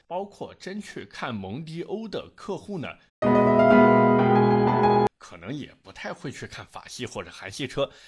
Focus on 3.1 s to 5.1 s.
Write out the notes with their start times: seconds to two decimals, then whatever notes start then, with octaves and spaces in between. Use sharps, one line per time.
3.22 B2 G#3 B3 D#5
3.35 D#5
3.47 E5
3.59 F5
3.70 B2 G#3 B3 F5
4.18 B2 G#3 B3 G5
4.35 G#5
4.50 G#5
4.67 B2 G#3 B3 A5
4.83 G#5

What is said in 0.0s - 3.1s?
包括真去看蒙迪欧的客户呢。